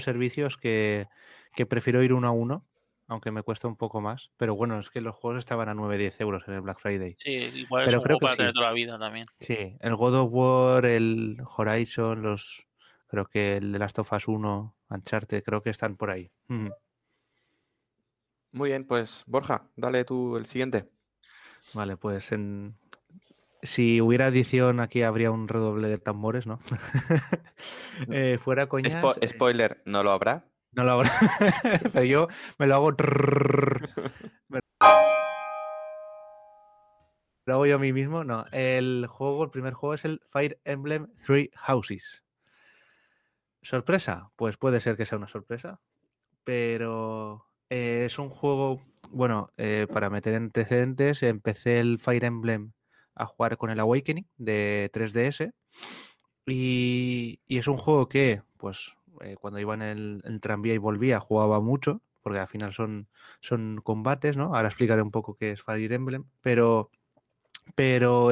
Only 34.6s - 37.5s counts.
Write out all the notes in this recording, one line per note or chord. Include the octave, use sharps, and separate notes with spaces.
D#5 G5 G#5 C6 D#6